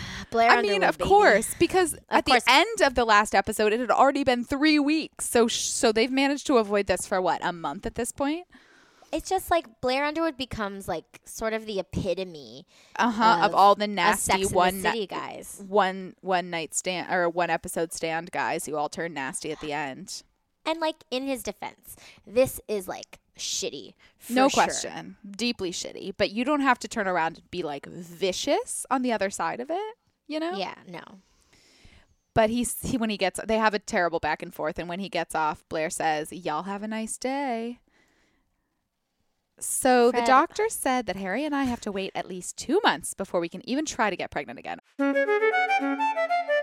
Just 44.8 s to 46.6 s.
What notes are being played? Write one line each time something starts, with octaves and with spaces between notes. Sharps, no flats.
C#4
C#5
G#4
A4
F#5
G5
C#4
A5
E5
F5
D5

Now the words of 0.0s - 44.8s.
Blair I mean, of baby. course, because at course. the end of the last episode, it had already been three weeks. So, sh- so they've managed to avoid this for what a month at this point. It's just like Blair Underwood becomes like sort of the epitome Uh huh. Of, Of all the nasty one the ni- guys. one one night stand or one episode stand guys who all turn nasty at the end. And like in his defense, this is like shitty. no sure. question. Deeply shitty. But you don't have to turn around and be like vicious on the other side of it, you know? Yeah, no. But he's he when he gets they have a terrible back and forth and when he gets off, Blair says, Y'all have a nice day. So the doctor said that Harry and I have to wait at least two months before we can even try to get pregnant again.